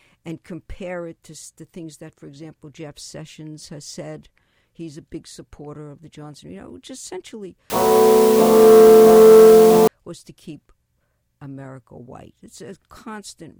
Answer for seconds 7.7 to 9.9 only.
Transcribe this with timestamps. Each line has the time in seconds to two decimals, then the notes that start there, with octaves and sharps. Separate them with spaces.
7.72 A2 F#3 B3 F#4
8.38 D3 F3 A3
9.04 D3 F3 A3
9.70 D3 F3 B3